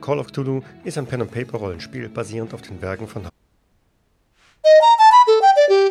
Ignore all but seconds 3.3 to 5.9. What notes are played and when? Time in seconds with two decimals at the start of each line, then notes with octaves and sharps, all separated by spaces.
4.65 D#5
4.82 A#5
4.99 A5
5.12 B5
5.27 A4
5.42 G5
5.56 D5
5.69 G4